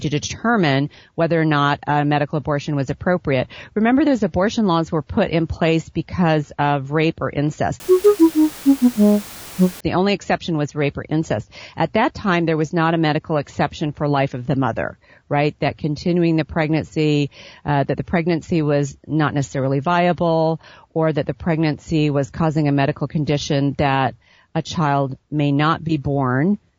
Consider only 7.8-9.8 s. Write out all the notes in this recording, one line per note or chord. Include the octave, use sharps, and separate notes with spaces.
F#4
G#4
E4
D#4
C#4
B3
G#3
F#3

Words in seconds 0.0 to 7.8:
to determine whether or not a medical abortion was appropriate. Remember those abortion laws were put in place because of rape or incest.